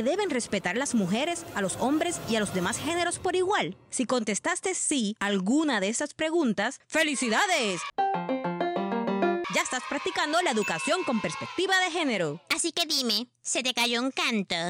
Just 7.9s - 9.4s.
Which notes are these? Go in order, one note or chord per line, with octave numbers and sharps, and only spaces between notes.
G4
F3
C4
F3
F4
G3
A#3
G3
F4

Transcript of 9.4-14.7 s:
Ya estás practicando la educación con perspectiva de género. Así que dime, ¿se te cayó un canto?